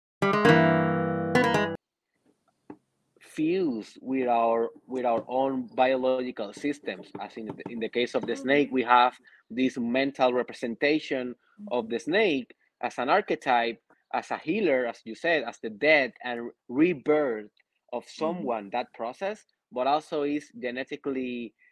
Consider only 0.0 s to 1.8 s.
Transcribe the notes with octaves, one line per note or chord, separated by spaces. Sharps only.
G3
G#3
G2 E3 A#3
B3
A#3
G#3